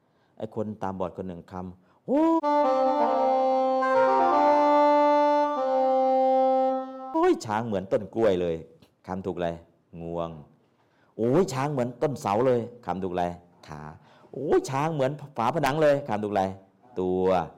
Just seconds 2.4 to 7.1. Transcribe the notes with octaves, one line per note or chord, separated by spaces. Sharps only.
D4
C4
D4
A#3
C4
C5
A#4
G4
F4
D4
C4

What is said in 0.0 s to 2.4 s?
ไอ้คนตาบอดคนหนึ่งคำโอ้